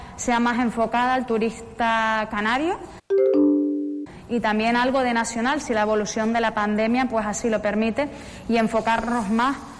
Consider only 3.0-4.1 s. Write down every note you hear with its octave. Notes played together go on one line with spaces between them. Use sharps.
G4
C5
A4
D4